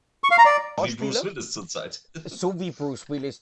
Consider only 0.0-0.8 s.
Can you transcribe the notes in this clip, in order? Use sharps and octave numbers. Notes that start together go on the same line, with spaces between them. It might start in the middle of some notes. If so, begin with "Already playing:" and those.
C#6
F5
A#5
D5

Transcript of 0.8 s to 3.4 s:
Schauspieler. Bruce Willis zurzeit. so wie Bruce Willis